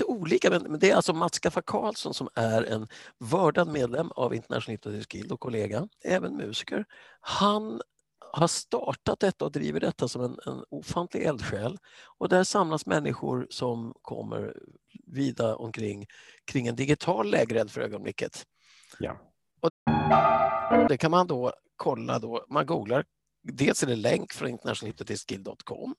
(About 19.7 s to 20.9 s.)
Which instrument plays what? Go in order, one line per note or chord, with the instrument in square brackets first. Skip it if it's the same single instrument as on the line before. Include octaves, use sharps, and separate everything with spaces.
[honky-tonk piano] D#2 G#5
E5 F5 G5 A5 D6 D#6
A#3 D4 B4 C7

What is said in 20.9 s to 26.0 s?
det kan man då kolla då, man googlar, dels är det länk från internationalhypnotistguild.com